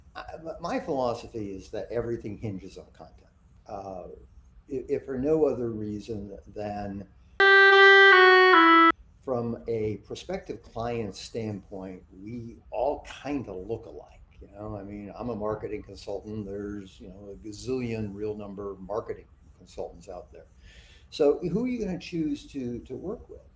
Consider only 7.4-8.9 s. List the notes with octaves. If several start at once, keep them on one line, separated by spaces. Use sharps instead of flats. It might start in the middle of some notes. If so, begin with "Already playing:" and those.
Already playing: G4
G4
F#4
E4